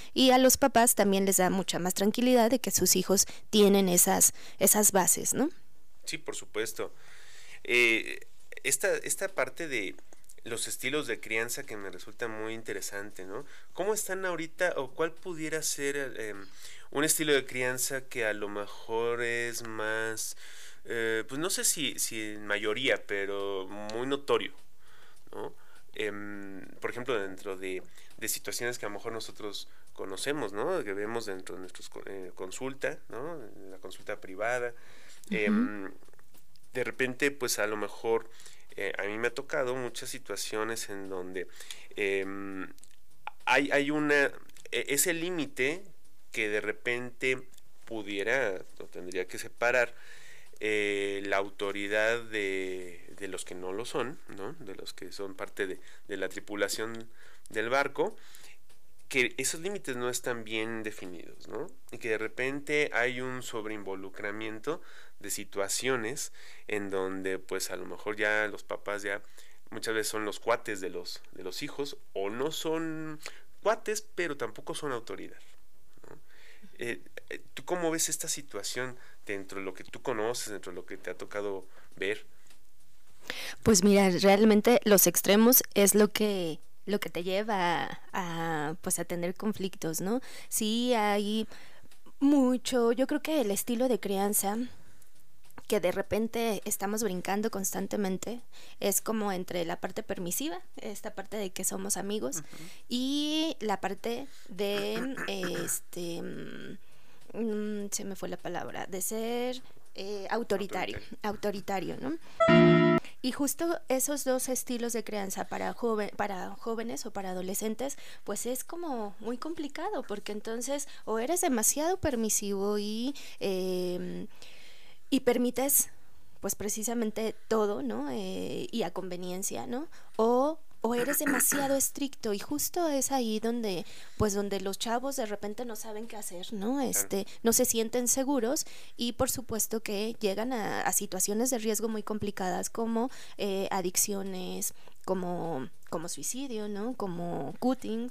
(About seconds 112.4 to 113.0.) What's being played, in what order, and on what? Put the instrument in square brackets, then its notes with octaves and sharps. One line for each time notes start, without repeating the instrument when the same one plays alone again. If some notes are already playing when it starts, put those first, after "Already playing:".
Already playing: [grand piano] E5
[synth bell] E3 A#3 D4 F4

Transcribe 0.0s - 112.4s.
y a los papás también les da mucha más tranquilidad de que sus hijos tienen esas, esas bases, ¿no? Sí, por supuesto. Eh, esta, esta parte de los estilos de crianza que me resulta muy interesante, ¿no? ¿Cómo están ahorita o cuál pudiera ser em, un estilo de crianza que a lo mejor es más, eh, pues no sé si, si en mayoría, pero muy notorio, ¿no? Em, por ejemplo, dentro de, situaciones que a lo mejor nosotros conocemos, ¿no? Que vemos dentro de nuestra eh, consulta, ¿no? La consulta privada. Em, de repente, pues a lo mejor eh, a mí me ha tocado muchas situaciones en donde em, hay, hay una, e, ese límite que de repente pudiera o tendría que separar eh, la autoridad de, de, los que no lo son, ¿no? de los que son parte de, de, la tripulación del barco, que esos límites no están bien definidos, ¿no? Y que de repente hay un sobreinvolucramiento de situaciones en donde pues a lo mejor ya los papás ya muchas veces son los cuates de los, de los hijos o no son cuates pero tampoco son autoridad. Eh, eh, ¿Tú cómo ves esta situación dentro de lo que tú conoces, dentro de lo que te ha tocado ver? Pues mira, realmente los extremos es lo que lo que te lleva a, pues a tener conflictos, ¿no? Sí hay mucho, yo creo que el estilo de crianza que de repente estamos brincando constantemente es como entre la parte permisiva, esta parte de que somos amigos, y la parte de este mm, se me fue la palabra, de ser eh, autoritario, autoritario, ¿no?